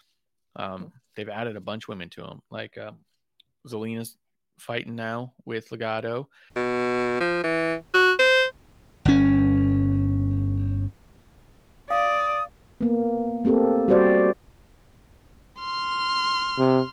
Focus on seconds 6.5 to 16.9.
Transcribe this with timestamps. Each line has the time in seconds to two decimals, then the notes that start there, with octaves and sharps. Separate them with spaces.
6.56 B2
7.20 F3
7.44 E3
7.94 F#4
8.19 C5
9.05 G1 C#4
11.90 D5 F5 D#6
12.81 A#3 B3
13.44 A3 A#3 C4 G4 A4
13.88 G3 F#4 G4 C5 D5
15.59 C6 F6
16.58 C3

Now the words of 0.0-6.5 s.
Um, they've added a bunch of women to them. Like uh, Zelina's fighting now with Legado.